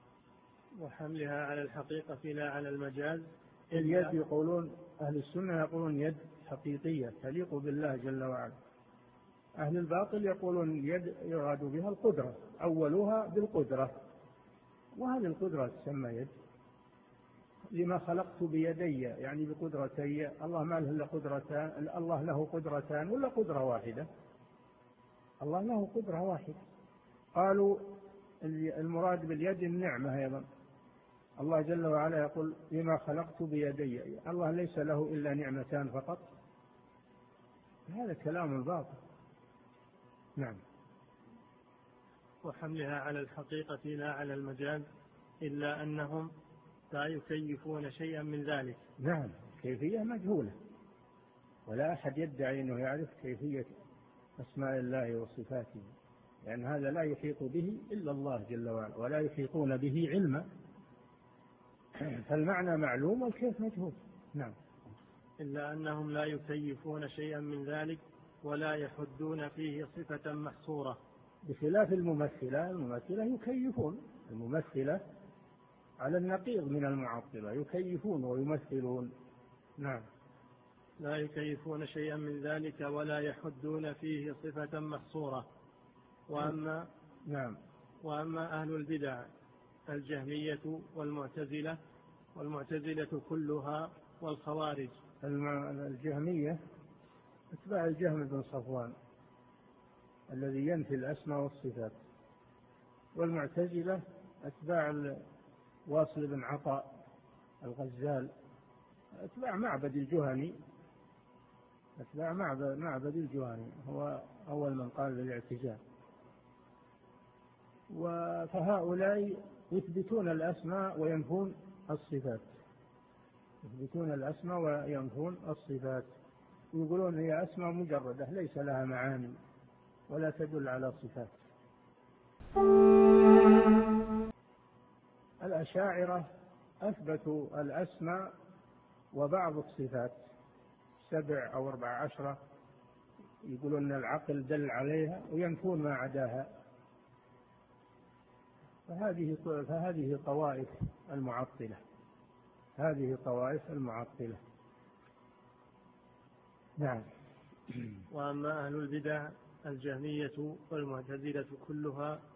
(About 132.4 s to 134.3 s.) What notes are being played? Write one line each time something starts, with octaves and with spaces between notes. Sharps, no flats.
A3 G4